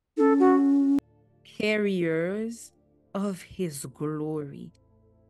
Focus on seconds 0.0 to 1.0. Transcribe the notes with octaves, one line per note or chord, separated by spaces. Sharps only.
C#4 D#4 A4
F#4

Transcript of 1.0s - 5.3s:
Carriers of his glory.